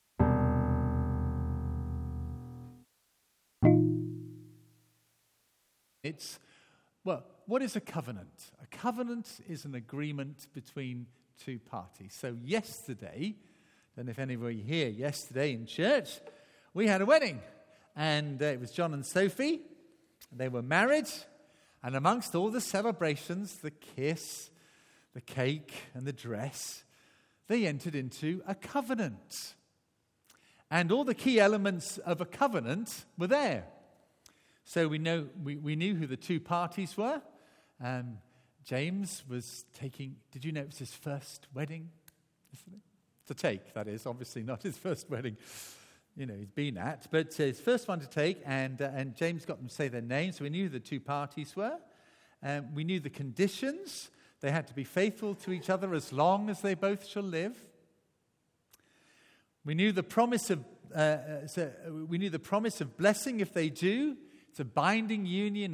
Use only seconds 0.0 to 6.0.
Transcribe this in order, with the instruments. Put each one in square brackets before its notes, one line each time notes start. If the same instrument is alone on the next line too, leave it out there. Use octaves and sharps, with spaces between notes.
[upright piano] E1 [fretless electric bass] D#2 C3 G3
[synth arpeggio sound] A#2 E3 D#4 F4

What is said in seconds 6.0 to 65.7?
It's, well, what is a covenant? A covenant is an agreement between two parties. So, yesterday, I if anybody here, yesterday in church, we had a wedding. And uh, it was John and Sophie. They were married. And amongst all the celebrations, the kiss, the cake, and the dress, they entered into a covenant. And all the key elements of a covenant were there. So we, know, we, we knew who the two parties were. Um, James was taking, did you know it was his first wedding? To take, that is, obviously not his first wedding, you know, he's been at, but uh, his first one to take, and, uh, and James got them to say their names, so we knew who the two parties were. Um, we knew the conditions. They had to be faithful to each other as long as they both shall live. We knew the promise of, uh, uh so we knew the promise of blessing if they do. It's a binding union